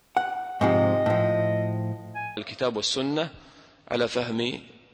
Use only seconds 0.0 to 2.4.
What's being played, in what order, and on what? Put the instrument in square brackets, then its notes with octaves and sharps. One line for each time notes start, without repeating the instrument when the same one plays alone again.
[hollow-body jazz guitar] F#5
[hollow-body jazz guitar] G#2 C3 F3 [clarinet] D#5
[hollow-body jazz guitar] A2 F3
[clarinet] G#5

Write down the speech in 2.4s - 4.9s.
الكتاب والسنة على فهم